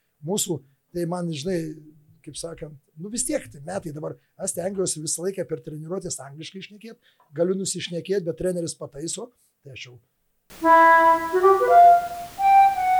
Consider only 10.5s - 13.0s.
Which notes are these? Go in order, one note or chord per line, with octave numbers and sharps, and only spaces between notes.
E4
F#4
G4
B4
F5
G5
F#5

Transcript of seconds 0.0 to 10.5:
Mūsų, tai man, žinai, kaip sakant, nu vis tiek, tai metai dabar, aš stengiuosi visą laiką per treniruotės angliškai išnekėti, galiu nusišnekėti, bet treneris pataiso, tai aš jau